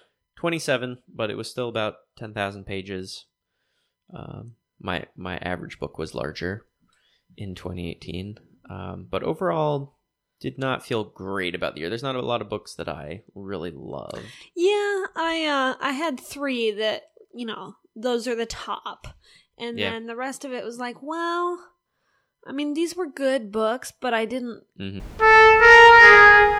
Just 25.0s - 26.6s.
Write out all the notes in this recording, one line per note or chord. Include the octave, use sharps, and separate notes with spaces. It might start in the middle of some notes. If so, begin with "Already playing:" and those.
A4
A#4
G#4